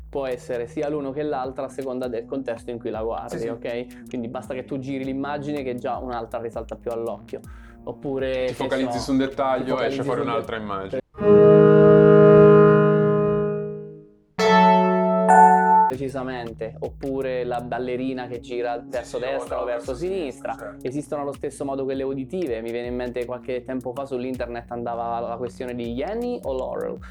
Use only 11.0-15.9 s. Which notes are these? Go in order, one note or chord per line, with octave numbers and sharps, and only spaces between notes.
D#3 G#3
F#3 A4 E5
F#5 A5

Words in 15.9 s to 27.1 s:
Precisamente. Oppure la ballerina che gira verso sì, destra o, o verso sinistra. Certo. Esistono allo stesso modo quelle uditive. Mi viene in mente qualche tempo fa sull'internet andava la questione di Yenny o Laurel